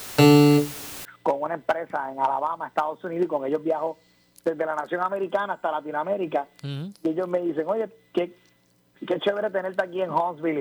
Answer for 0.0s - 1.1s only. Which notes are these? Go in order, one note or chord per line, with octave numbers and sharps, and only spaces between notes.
D3